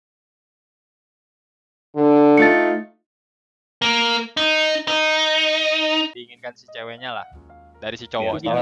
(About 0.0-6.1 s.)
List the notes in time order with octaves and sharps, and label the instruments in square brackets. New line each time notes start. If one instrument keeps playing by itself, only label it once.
[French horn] D3
[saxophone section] A3 D#4 F4 [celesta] A6 C#7
[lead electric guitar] A#3
D#4
D#4